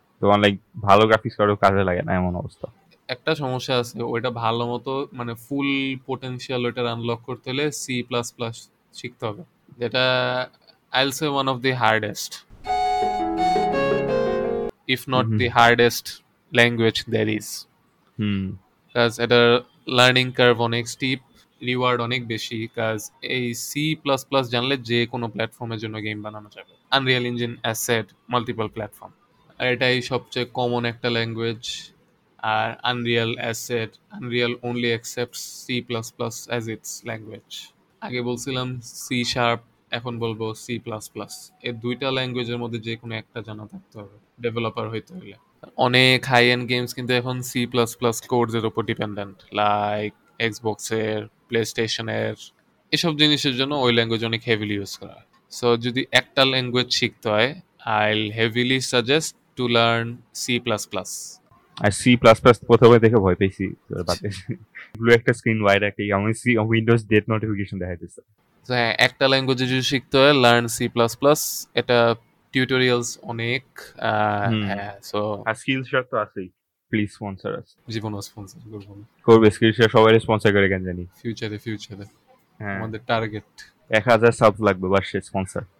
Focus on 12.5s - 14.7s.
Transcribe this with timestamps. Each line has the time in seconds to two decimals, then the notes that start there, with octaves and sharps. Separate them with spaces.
12.66 G#4 F#5
12.85 G#4
13.02 G#3
13.19 E4
13.38 F3 F#5
13.55 G#3
13.73 C#3 C#5
13.91 G#3
14.08 A#3 C5
14.26 F#4
14.44 A#3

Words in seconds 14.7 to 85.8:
if not. The hardest language there is hmm. কাজ এটার লার্নিং কার্ভ অনেক স্টিপ রিওয়ার্ড অনেক বেশি কাজ এই সি প্লাস প্লাস জানলে যে কোনো প্ল্যাটফর্মের জন্য গেম বানানো যাবে। Unreal Engine asset multiple platform আর এটাই সবচেয়ে কমন একটা language R Unreal asset Unreal only accept C plus plus as it's language আগে বলছিলাম সি শার্প এখন বলব সি প্লাস প্লাস এই দুইটা ল্যাঙ্গুয়েজের মধ্যে যে কোনো একটা জানা থাকতে হবে ডেভেলপার হইতে হলে অনেক হাই এন্ড গেমস কিন্তু এখন সি প্লাস প্লাস কোডসের উপর ডিপেন্ডেন্ট লাইক এক্সবক্সের প্লে স্টেশনের এসব জিনিসের জন্য ওই ল্যাঙ্গুয়েজ অনেক হেভিলি ইউজ করা হয়। সো যদি একটা ল্যাঙ্গুয়েজ শিখতে হয় I heavily suggest to learn C plus plus R C plus plus প্রথমে দেখে ভয় পেয়েছি ব্লু একটা স্ক্রিন ওয়াইড একটা আমি সি উইন্ডোজ ডেট নোটিফিকেশন দেখাইতেছে। হ্যাঁ একটা ল্যাঙ্গুয়েজে যদি শিখতে হয় লার্ন সি প্লাস প্লাস এটা টিউটোরিয়ালস অনেক হ্যাঁ সো আর স্কিল শট তো আছেই। প্লিজ স্পন্সর আস জীবন স্পন্সর করব করবে স্কিল শট সবাই স্পন্সর করে কেন জানি। ফিউচারে ফিউচারে হ্যাঁ। আমাদের টার্গেট এক হাজার সাব লাগবে বাস স্পন্সর